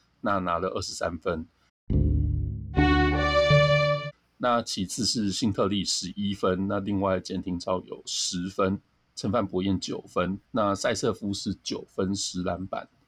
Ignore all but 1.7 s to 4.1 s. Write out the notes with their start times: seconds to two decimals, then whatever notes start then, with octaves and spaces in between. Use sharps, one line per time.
1.90 G#1 D2
2.77 D2 D4 F#4
3.17 D5
3.50 D3